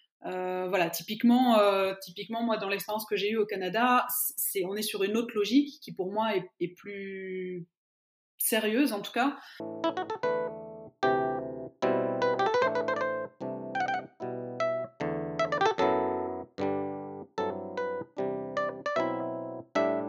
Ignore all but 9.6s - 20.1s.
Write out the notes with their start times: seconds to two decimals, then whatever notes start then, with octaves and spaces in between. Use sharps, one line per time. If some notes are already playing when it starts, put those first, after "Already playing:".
Already playing: A2 E3 A3 D4
9.84 E4
9.97 F#4
10.10 A4
10.23 E2 D3 A3 D4 B4
11.03 D2 C3 E3 G4
11.82 B2 G3 C4 E4
12.22 B4
12.39 G4
12.46 A4
12.54 B4
12.61 A2 E3 A3 D4 C5
12.75 B4
12.88 C5
12.96 D5
13.01 C5
13.41 C2 C3 E3 A3 D4
13.75 G5
13.80 F#5
13.88 G5
13.94 F#5
14.20 B2 G3 B3 E4
14.60 E5
15.00 E2 D3 A3
15.39 E5
15.52 D5
15.61 G4
15.66 A4
15.78 F#2 F#3 B3 E4 A4
16.58 G2 D3 G3 D4
17.38 G2 F#3 C4 E4 A4
17.77 B4
18.17 E2 C3 G3 D4
18.57 D5
18.86 D5
18.96 B2 F#3 C4 E4 E5
19.75 A2 G3 D4 E5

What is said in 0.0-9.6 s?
Euh, voilà, typiquement, euh, typiquement moi dans l'expérience que j'ai eue au Canada, c'est on est sur une autre logique qui pour moi est, est plus sérieuse en tout cas.